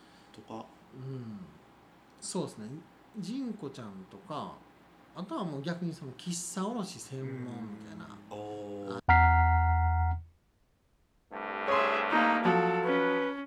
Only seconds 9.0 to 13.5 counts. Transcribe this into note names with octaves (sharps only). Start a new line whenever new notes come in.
E2 F#5 A#5 F6 B6 C7
C2 G2 A3
G#4 C#5 E5 C6
A#3 D#4
F3 F#3 A4
C#4 B4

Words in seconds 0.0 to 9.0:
とか？うん。そうですね。仁子ちゃんとかあとはもう逆にその喫茶卸専門みたいな、あー。